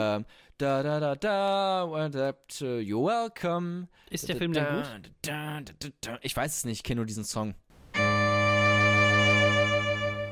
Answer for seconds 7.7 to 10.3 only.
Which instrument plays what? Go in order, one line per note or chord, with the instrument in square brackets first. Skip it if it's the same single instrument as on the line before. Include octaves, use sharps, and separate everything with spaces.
[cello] G#2 D5